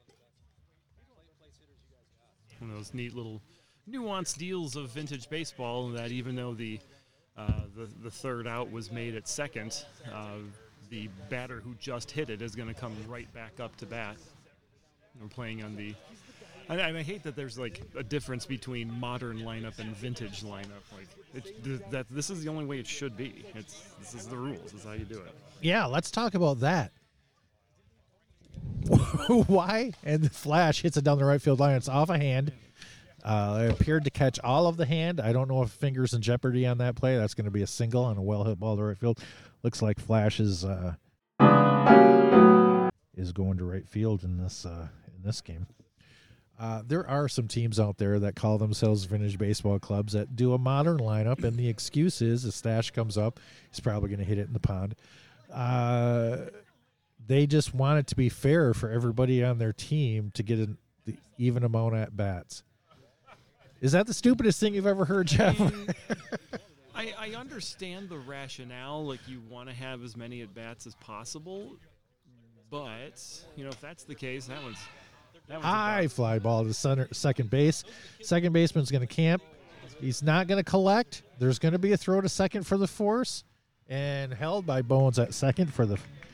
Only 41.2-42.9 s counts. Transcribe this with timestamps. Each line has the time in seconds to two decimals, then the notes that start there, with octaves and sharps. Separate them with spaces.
41.40 C#3 E3 G#3 B3 D4
41.86 G3 A#3 C#4 F#4
42.32 A2 F#3 B3